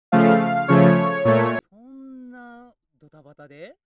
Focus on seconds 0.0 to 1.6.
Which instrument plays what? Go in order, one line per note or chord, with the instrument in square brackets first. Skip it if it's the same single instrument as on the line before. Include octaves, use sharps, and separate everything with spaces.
[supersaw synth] C#3 F3 A3 F5
C#3 F3 A3 C#5
A#2 A3 C#5